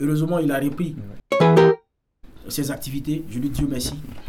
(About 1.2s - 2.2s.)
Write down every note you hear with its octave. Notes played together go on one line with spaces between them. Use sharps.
C#5
E3 G#4 B4
G4 A#4